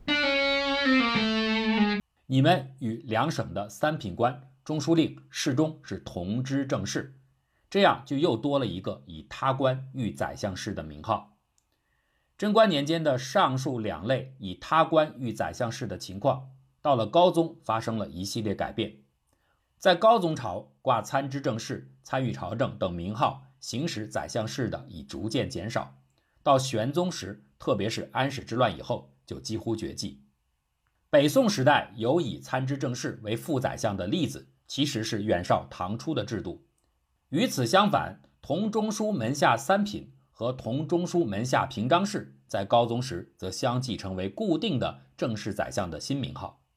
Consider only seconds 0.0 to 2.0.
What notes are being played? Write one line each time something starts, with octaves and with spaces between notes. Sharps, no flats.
D4
C#4
C4
A#3
A3
G#3